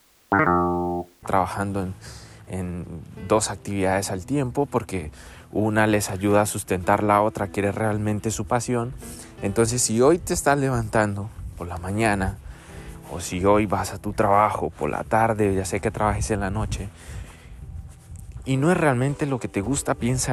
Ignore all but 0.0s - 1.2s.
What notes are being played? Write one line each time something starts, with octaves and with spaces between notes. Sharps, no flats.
G2
D#3
F2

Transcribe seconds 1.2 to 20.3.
trabajando en, dos actividades al tiempo porque una les ayuda a sustentar la otra, quiere realmente su pasión. Entonces si hoy te estás levantando por la mañana, o si hoy vas a tu trabajo por la tarde, ya sé que trabajes en la noche, y no es realmente lo que te gusta, piensa